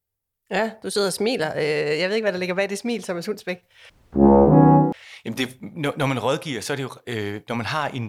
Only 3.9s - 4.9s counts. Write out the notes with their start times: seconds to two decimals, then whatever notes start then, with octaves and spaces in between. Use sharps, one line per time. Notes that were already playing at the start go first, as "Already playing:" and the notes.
4.15 C#2
4.46 D#3 F#3 B3 C#4